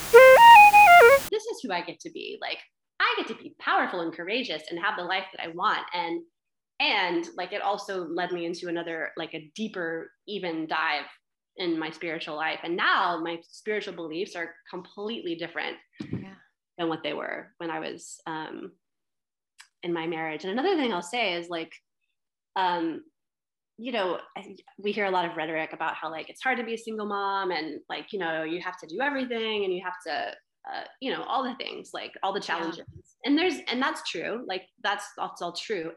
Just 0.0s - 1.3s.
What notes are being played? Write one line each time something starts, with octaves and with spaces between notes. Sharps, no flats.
A#4
C5
A#5
G#5
G#5
F5
A#4
C#5